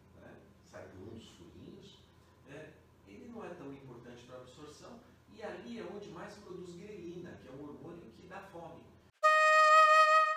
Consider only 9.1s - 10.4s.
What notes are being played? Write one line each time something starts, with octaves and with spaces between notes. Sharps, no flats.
D#5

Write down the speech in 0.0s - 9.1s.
né, sai por um dos furinhos, é, ele não é tão importante para a absorção e ali é onde mais produz grelina, que é um hormônio que dá fome.